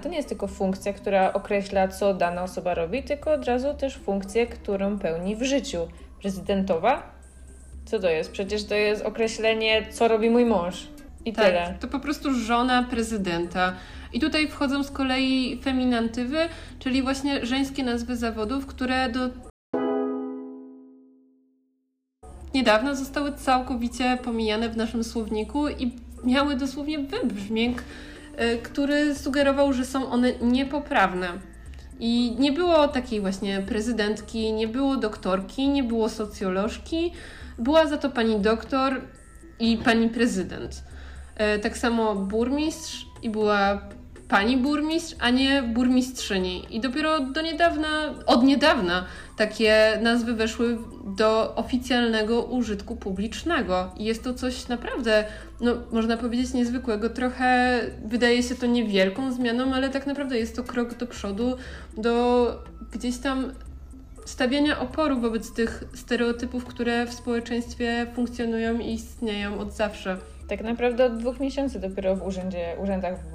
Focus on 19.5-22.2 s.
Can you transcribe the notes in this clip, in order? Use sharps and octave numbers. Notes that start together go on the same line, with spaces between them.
C4 E4 G#4 B4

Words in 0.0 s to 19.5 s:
To nie jest tylko funkcja, która określa, co dana osoba robi, tylko od razu też funkcję, którą pełni w życiu. Prezydentowa? Co to jest? Przecież to jest określenie, co robi mój mąż. I tak, tyle. To po prostu żona prezydenta. I tutaj wchodzą z kolei feminantywy, czyli właśnie żeńskie nazwy zawodów, które do